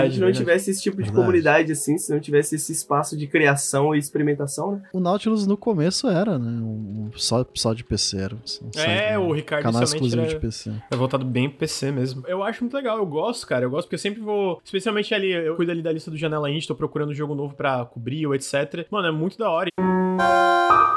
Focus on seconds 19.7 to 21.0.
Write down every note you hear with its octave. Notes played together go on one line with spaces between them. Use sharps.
F#3
F4 C#5 G5
D6 D#6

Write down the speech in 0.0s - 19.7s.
Se a gente não verdade. tivesse esse tipo de verdade. comunidade, assim, se não tivesse esse espaço de criação e experimentação, né? O Nautilus no começo era, né? Um, só, só de PC era. Um é, o Ricardo canal exclusivo era, de PC. É voltado bem pro PC mesmo. Eu acho muito legal, eu gosto, cara. Eu gosto porque eu sempre vou. Especialmente ali, eu cuido ali da lista do Janela Indie, tô procurando um jogo novo pra cobrir ou etc. Mano, é muito da hora.